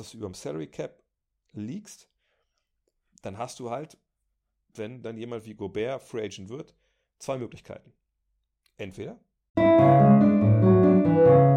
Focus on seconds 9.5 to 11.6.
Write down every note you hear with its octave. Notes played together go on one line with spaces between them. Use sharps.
E4
C#3
G#3
D4
A2
F#3
D4
E3
C#3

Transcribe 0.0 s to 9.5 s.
dass du über dem Salary Cap liegst, dann hast du halt, wenn dann jemand wie Gobert Free Agent wird, zwei Möglichkeiten. Entweder